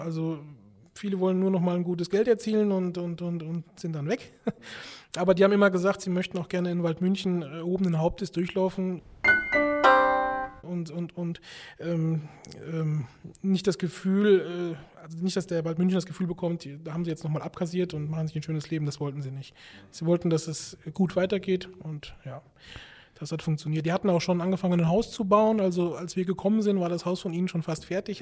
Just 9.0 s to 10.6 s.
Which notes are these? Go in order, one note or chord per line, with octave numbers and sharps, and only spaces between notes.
F#6 C7
D4 B6
G3 C4